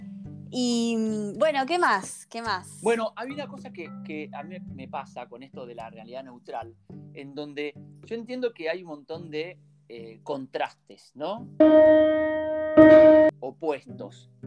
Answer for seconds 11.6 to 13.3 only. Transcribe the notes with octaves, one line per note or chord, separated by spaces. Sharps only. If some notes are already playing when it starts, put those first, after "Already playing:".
Already playing: D#4
D#4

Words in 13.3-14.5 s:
Opuestos.